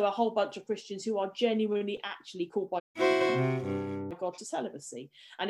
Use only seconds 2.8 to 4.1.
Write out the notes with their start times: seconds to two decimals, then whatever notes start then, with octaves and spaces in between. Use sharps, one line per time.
2.98 E4 F#4 C5
3.33 C3
3.65 G2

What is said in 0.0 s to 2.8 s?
a whole bunch of Christians who are genuinely actually called by